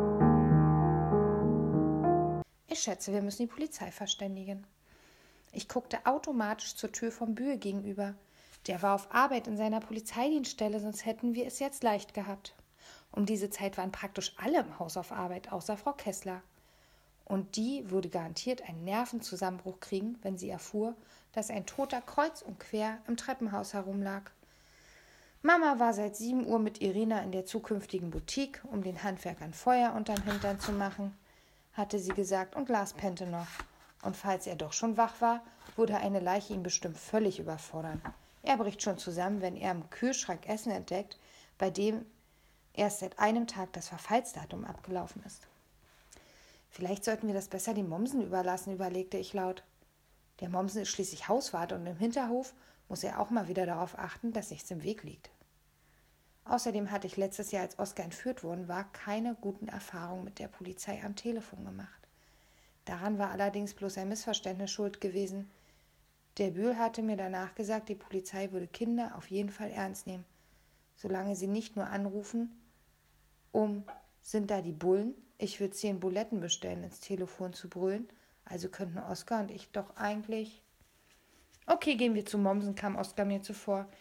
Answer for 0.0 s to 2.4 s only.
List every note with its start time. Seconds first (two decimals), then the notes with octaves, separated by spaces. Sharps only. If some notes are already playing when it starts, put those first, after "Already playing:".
Already playing: D#2 G#3
0.20 D#2
0.51 D#3
0.81 F4
1.11 G#3
1.42 D#2
1.73 D#3
2.04 F4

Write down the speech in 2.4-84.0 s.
Ich schätze, wir müssen die Polizei verständigen. Ich guckte automatisch zur Tür vom Bühe gegenüber. Der war auf Arbeit in seiner Polizeidienststelle, sonst hätten wir es jetzt leicht gehabt. Um diese Zeit waren praktisch alle im Haus auf Arbeit, außer Frau Kessler. Und die würde garantiert einen Nervenzusammenbruch kriegen, wenn sie erfuhr, dass ein Toter kreuz und quer im Treppenhaus herumlag. Mama war seit sieben Uhr mit Irina in der zukünftigen Boutique, um den Handwerkern Feuer unterm Hintern zu machen, hatte sie gesagt, und las Pente noch. Und falls er doch schon wach war, würde eine Leiche ihn bestimmt völlig überfordern. Er bricht schon zusammen, wenn er im Kühlschrank Essen entdeckt, bei dem erst seit einem Tag das Verfallsdatum abgelaufen ist. Vielleicht sollten wir das besser dem Mommsen überlassen, überlegte ich laut. Der Mommsen ist schließlich Hauswart und im Hinterhof muss er auch mal wieder darauf achten, dass nichts im Weg liegt. Außerdem hatte ich letztes Jahr, als Oskar entführt worden war, keine guten Erfahrungen mit der Polizei am Telefon gemacht. Daran war allerdings bloß ein Missverständnis schuld gewesen. Der Bühl hatte mir danach gesagt, die Polizei würde Kinder auf jeden Fall ernst nehmen, solange sie nicht nur anrufen, um sind da die Bullen? Ich würde zehn Buletten bestellen, ins Telefon zu brüllen. Also könnten Oskar und ich doch eigentlich. Okay, gehen wir zu Mommsen, kam Oskar mir zuvor.